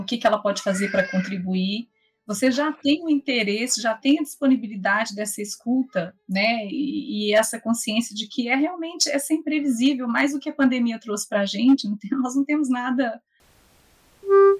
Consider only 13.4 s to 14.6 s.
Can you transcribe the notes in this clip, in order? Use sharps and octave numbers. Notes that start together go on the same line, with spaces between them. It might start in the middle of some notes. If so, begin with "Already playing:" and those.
G4